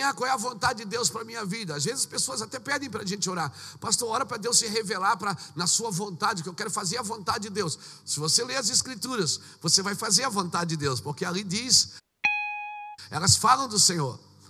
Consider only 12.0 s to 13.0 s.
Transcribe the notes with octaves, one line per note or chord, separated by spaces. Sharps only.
G#5